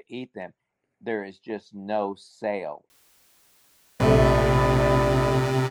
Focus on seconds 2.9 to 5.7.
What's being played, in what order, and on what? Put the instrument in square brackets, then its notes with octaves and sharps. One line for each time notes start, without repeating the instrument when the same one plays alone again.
[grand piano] A#1 A3 E5 [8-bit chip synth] C3 [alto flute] D5